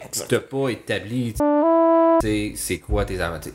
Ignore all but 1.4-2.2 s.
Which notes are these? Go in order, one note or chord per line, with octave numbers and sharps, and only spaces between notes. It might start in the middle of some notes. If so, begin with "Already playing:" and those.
Already playing: D4
E4